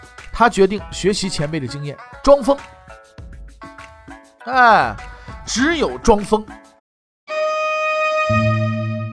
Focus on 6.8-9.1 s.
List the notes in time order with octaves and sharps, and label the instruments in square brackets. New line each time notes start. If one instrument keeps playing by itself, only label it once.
[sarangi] D#5
[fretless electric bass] A2